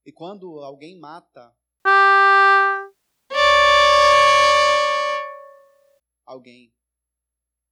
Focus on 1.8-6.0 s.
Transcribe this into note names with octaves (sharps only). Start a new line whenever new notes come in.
G4
C#5 D5